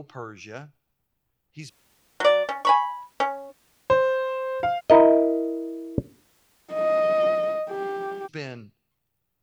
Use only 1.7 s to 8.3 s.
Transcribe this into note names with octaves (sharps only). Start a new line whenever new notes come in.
F#3 D5
C#4
G#5 B5 C#6
C#4
C5
F5
E4 A#4 D#5
D#5
G4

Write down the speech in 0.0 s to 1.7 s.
Persia. He's